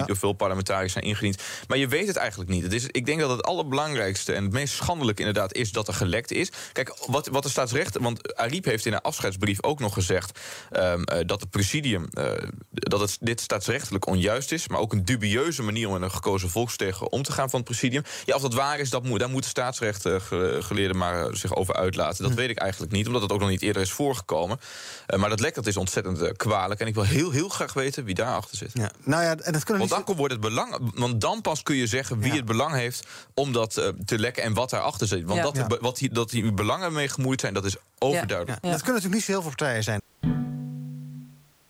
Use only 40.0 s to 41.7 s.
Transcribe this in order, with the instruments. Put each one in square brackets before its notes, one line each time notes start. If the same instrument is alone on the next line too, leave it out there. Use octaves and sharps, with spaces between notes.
[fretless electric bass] D3 B3